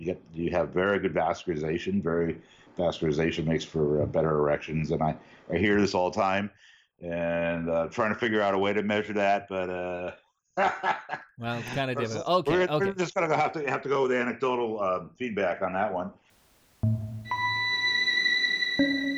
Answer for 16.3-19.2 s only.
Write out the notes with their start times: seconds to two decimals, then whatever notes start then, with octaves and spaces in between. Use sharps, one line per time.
16.83 A2
17.31 B5 B6
18.79 C#4